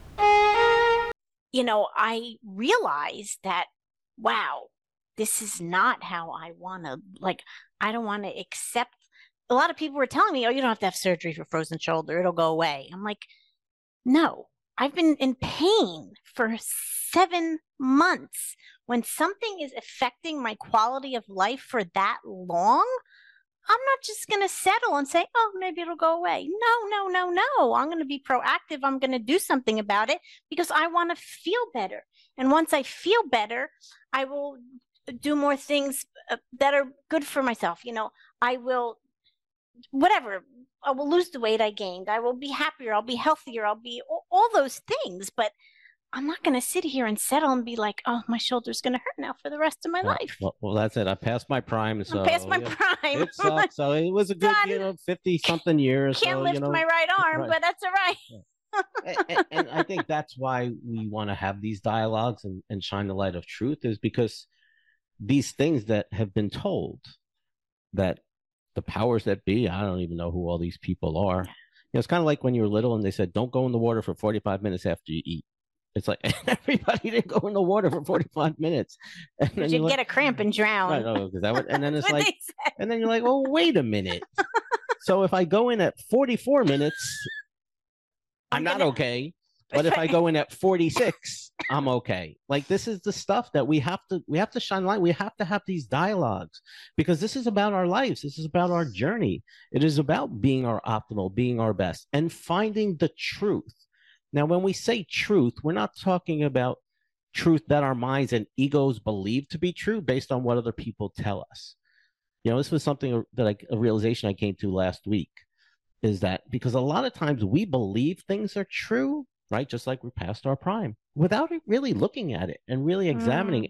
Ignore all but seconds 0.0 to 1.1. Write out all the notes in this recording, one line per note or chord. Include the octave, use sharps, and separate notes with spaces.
G#4
A#4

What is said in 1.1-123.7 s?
you know, I realized that, wow, this is not how I want to, like, I don't want to accept. A lot of people were telling me, oh, you don't have to have surgery for frozen shoulder, it'll go away. I'm like, no, I've been in pain for seven months. When something is affecting my quality of life for that long, I'm not just going to settle and say, oh, maybe it'll go away. No, no, no, no. I'm going to be proactive. I'm going to do something about it because I want to feel better. And once I feel better, I will do more things uh, that are good for myself. You know, I will, whatever, I will lose the weight I gained. I will be happier. I'll be healthier. I'll be all, all those things. But I'm not going to sit here and settle and be like, oh, my shoulder's going to hurt now for the rest of my well, life. Well, well, that's it. I passed my prime. So I passed my yeah, prime. It sucks. so it was a good, Done. you know, 50 something years. Can't so, lift you know, my right arm, right. but that's all right. and, and, and, I think that's why we want to have these dialogues and, and shine the light of truth is because these things that have been told that the powers that be, I don't even know who all these people are. You know, it's kind of like when you were little and they said, don't go in the water for 45 minutes after you eat. It's like everybody didn't go in the water for 45 minutes. And then you get like, a cramp and drown. Right, no, that would, and then it's like, and then you're like, oh, wait a minute. so if I go in at 44 minutes, I'm, I'm not gonna... okay. But if I go in at 46, I'm okay. Like this is the stuff that we have to we have to shine light. We have to have these dialogues because this is about our lives. This is about our journey. It is about being our optimal, being our best, and finding the truth now, when we say truth, we're not talking about truth that our minds and egos believe to be true based on what other people tell us. You know, this was something that I, a realization I came to last week is that because a lot of times we believe things are true, right? Just like we're past our prime without really looking at it and really examining mm.